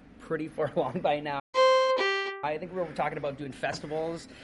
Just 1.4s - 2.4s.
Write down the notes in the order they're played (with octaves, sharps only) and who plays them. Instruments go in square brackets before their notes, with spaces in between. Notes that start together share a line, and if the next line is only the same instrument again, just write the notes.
[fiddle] C5
G4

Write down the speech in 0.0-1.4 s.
pretty far along by now.